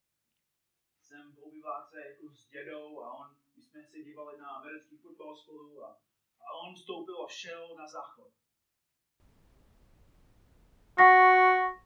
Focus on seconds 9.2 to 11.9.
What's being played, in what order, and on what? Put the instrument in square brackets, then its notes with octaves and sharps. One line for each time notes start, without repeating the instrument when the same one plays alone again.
[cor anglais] F#4 [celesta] F#5 C#6 A#6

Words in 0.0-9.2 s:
Jsem v obyváce jako s dědou a on, my jsme se dívali na americký fotbal spolu a, a on vstoupil a šel na záchod.